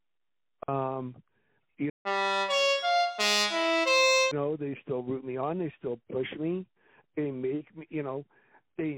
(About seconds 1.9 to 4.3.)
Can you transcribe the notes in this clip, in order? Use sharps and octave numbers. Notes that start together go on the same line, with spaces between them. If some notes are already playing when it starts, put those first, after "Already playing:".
G3
C#5
F5
G#3
E4
C5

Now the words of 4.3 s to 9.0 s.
know, they still root me on. They still push me. They make me, you know, they